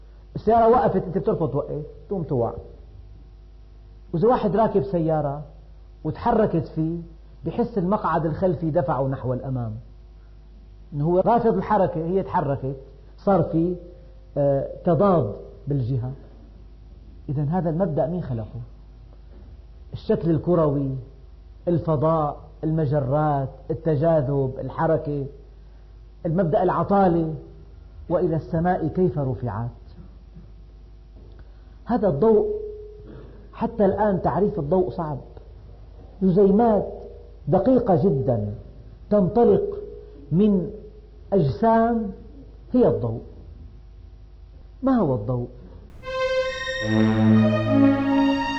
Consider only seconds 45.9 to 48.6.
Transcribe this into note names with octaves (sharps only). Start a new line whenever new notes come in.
C5
A#6
A2
D#5
C#4
A#5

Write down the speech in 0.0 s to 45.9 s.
السيارة وقفت أنت بترفض توقف. تقوم توع. وإذا واحد راكب سيارة وتحركت فيه بحس المقعد الخلفي دفعه نحو الأمام. إنه هو رافض الحركة هي تحركت صار في آه، تضاد بالجهة. إذا هذا المبدأ مين خلقه؟ الشكل الكروي الفضاء المجرات التجاذب الحركة. المبدأ العطالة وإلى السماء كيف رفعت؟ هذا الضوء حتى الآن تعريف الضوء صعب. جزيمات دقيقة جدا تنطلق من أجسام هي الضوء. ما هو الضوء؟